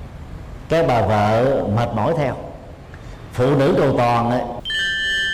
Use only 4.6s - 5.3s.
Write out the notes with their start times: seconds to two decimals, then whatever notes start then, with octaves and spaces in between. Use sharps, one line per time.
4.65 G7
4.70 A6
4.74 F#7
4.79 G6